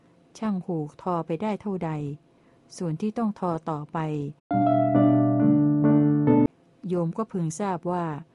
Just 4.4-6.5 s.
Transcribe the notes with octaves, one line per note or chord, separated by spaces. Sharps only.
B2 G3 D4 F5
E5
B2 G3 D4 D5
D3 A3 D4
D3 A3 D4
B2 B3 D4 A4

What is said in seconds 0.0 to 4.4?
ช่างหูกทอไปได้เท่าใดส่วนที่ต้องทอต่อไป